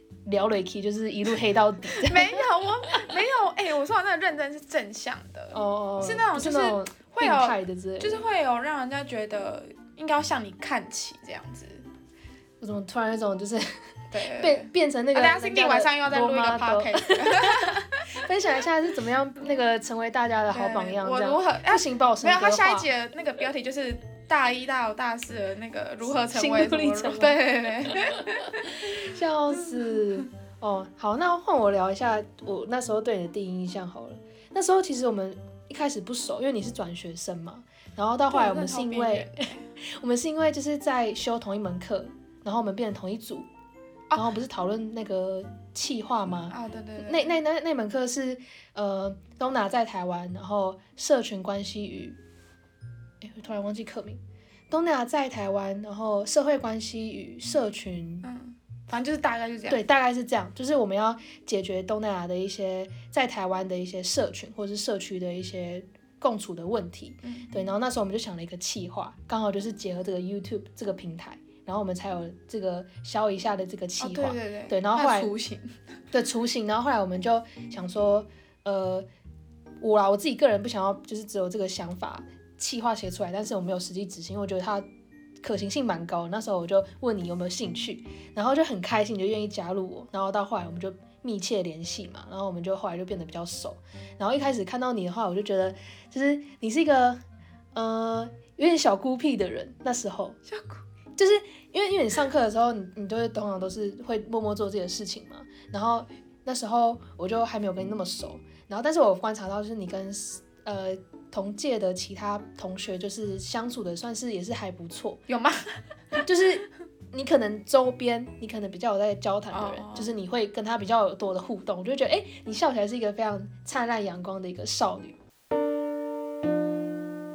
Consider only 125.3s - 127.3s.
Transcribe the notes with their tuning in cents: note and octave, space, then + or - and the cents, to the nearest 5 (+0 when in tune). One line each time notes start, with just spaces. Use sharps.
D4 +0 A#4 -40
F3 +0 D4 +40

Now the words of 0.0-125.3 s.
聊了 key， 就是一路黑到底？没有，我没有，哎、我说的那个认真是正向的，哦，是那种就是会有态的之类的。就是会有让人家觉得应该要向你看齐这样子。我怎么突然有种就是 对， 变变成那个啊、等下星期晚上又要再录一个 podcast，分享一下是怎么样那个成为大家的好榜样，我如何？不行，把我神没有，他下一节那个标题就是大一、大二、大四的那个如何成为对对对，笑死。哦，好，那换我聊一下我那时候对你的第一印象好了。那时候其实我们一开始不熟，因为你是转学生嘛，然后到后来我们是因为我们是因为就是在修同一门课，然后我们变成同一组，然后不是讨论那个企划吗？啊，对对对，那那那那门课是呃，东拿在台湾，然后社群关系与，哎，我突然忘记课名。东南亚在台湾，然后社会关系与社群，嗯，反正就是大概就这样。对，大概是这样。就是我们要解决东南亚的一些在台湾的一些社群或者是社区的一些共处的问题。嗯对，然后那时候我们就想了一个企划，刚好就是结合这个 YouTube 这个平台，然后我们才有这个消一下的这个企哦，划。对对对，对然后后来它的雏形，的雏形，然后后来我们就想说，呃，我啦，我自己个人不想要，就是只有这个想法，企划写出来，但是我没有实际执行，因为我觉得它可行性蛮高。那时候我就问你有没有兴趣，然后就很开心，就愿意加入我，然后到后来我们就密切联系嘛，然后我们就后来就变得比较熟。然后一开始看到你的话，我就觉得就是你是一个呃有点小孤僻的人，那时候小姑就是因为因为你上课的时候，你你都会通常都是会默默做自己的事情嘛。然后那时候我就还没有跟你那么熟，然后但是我观察到就是你跟呃同届的其他同学就是相处的算是也是还不错，有吗？就是你可能周边你可能比较有在交谈的人哦就是你会跟他比较有多的互动，我就会觉得哎、你笑起来是一个非常灿烂阳光的一个少女。